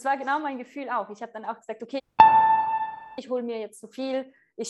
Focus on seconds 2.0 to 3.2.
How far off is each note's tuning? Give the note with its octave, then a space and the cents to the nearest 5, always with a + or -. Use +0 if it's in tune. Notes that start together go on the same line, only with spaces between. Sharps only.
A5 +10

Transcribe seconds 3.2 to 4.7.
ich hole mir jetzt so viel, ich